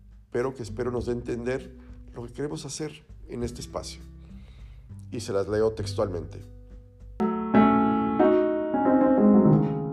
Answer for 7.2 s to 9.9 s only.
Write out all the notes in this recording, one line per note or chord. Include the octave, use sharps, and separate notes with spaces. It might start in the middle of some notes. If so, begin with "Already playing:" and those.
Already playing: F#3 A3
A3 C#4
D#4 F#4
C#4
C4 D#4
C4 D#4
G#3 C4
F#3 A3
D#3
C#3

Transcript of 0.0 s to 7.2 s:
pero que espero nos dé entender lo que queremos hacer en este espacio. Y se las leo textualmente.